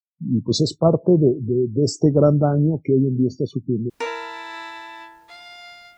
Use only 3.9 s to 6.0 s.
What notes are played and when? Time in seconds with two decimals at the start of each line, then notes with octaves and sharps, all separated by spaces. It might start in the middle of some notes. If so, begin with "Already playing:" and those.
4.00 E4 A#4 A5
5.28 F5